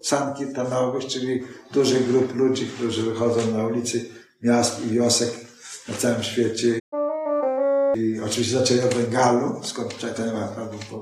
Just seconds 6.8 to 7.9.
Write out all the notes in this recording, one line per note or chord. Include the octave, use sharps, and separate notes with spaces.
D4
D#4
D4
C4
C#4